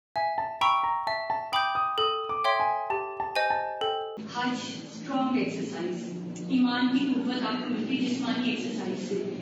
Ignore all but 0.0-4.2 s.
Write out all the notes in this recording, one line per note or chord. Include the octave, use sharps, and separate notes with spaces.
E5 G#5
A5
G5 A#5 B5 C#6 E6
A#5
E5 A5
A5
G5 B5 D6 D#6 G6
D#6
A4 D#6
D6
C#5 E5 G5 C6
G#5
G4 A5
A5
C5 D#5 G#5
A5
A4 G5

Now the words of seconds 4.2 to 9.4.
حج اسٹرانگ ایکسرسائز ایمان کی قوت آپ کو ملتی ہے جسمانی ایکسرسائز سے.